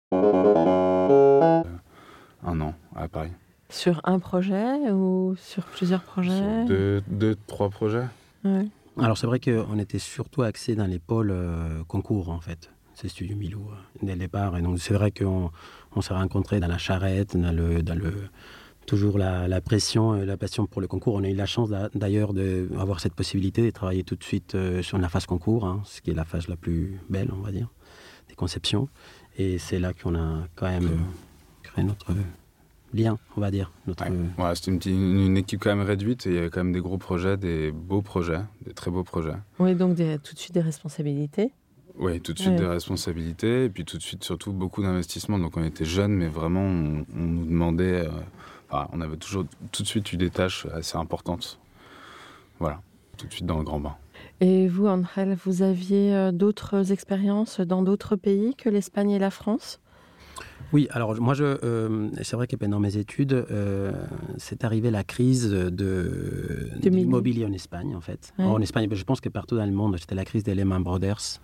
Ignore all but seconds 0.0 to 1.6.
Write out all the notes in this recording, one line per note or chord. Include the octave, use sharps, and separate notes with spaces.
F#2
G#2
F#2
G#2
E2
F#2
C#3
E3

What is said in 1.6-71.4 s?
euh, un an à Paris. Sur un projet ou sur plusieurs projets? Sur deux, deux, trois projets. Ouais. Alors c'est vrai qu'on était surtout axé dans les pôles concours en fait. C'est Studio Milou dès le départ. Et donc c'est vrai qu'on on s'est rencontrés dans la charrette, dans le, dans le toujours la, la pression et la passion pour le concours. On a eu la chance d'a- d'ailleurs d'avoir cette possibilité de travailler tout de suite euh, sur la phase concours, hein, ce qui est la phase la plus belle, on va dire, des conceptions. Et c'est là qu'on a quand même euh, créé notre lien, on va dire. Notre, Ouais. C'était une, petite- une- une équipe quand même réduite et il y avait quand même des gros projets, des beaux projets, des très beaux projets. Oui, donc des- tout de suite des responsabilités. Oui, tout de suite Ouais. des responsabilités et puis tout de suite surtout beaucoup d'investissements. Donc on était jeunes, mais vraiment on, on nous demandait, euh, enfin, on avait toujours tout de suite eu des tâches assez importantes. Voilà, tout de suite dans le grand bain. Et vous, Angel, vous aviez euh, d'autres expériences dans d'autres pays que l'Espagne et la France? Oui, alors moi, je, euh, c'est vrai que pendant mes études, euh, c'est arrivé la crise de, de 2000. l'immobilier en Espagne, en fait. Ouais. En Espagne, je pense que partout dans le monde, c'était la crise des Lehman Brothers